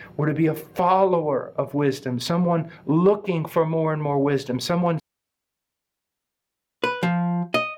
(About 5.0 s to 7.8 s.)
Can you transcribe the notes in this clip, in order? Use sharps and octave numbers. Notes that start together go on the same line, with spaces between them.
B4
F3
D#5